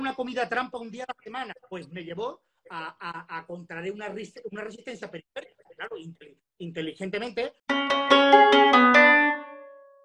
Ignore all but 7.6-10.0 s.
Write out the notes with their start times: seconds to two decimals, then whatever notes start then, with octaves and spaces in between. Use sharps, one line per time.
7.70 C#4
7.90 C#4
8.10 C#4 C#5
8.32 G#4
8.52 C#4
8.73 B3
8.94 D4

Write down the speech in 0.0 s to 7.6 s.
una comida trampa un día a la semana, pues me llevó a, contraer una, una resistencia periférica. Claro, inteligentemente,